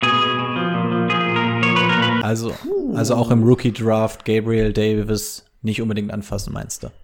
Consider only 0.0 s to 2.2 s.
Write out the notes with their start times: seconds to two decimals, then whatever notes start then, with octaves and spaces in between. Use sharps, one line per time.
0.02 B2 G#4
0.21 B2
0.39 B2
0.56 F3
0.74 A#2
0.92 F3
1.09 F3 G#4
1.26 A#2
1.36 A#4
1.45 A#2
1.62 F3 C#5
1.76 A#2 B4
1.89 A#4
1.98 A#2 B4